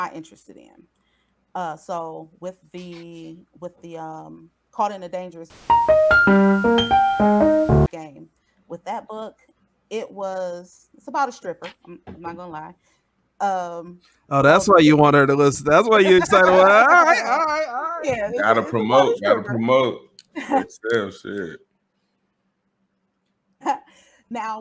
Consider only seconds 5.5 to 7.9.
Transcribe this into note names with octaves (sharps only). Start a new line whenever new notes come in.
A#5
D#5
F6
G3
A#3
G7
G5
G#3
D#4
D1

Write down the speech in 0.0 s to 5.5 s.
I interested in? Uh, so with the with the um, caught in a dangerous